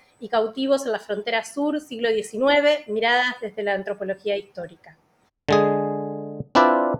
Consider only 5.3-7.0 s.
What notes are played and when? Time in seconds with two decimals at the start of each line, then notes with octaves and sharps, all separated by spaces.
5.49 D3 G#3 G#4
6.55 C4 D4 E4 F4 B4 D5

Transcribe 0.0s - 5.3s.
y Cautivos en la Frontera Sur, siglo XIX, miradas desde la antropología histórica.